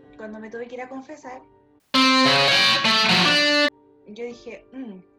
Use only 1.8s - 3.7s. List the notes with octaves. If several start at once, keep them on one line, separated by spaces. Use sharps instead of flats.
C4
C#3
C#5 G5
A3
F3 F#3
D4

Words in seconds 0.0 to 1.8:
cuando me tuve que ir a confesar,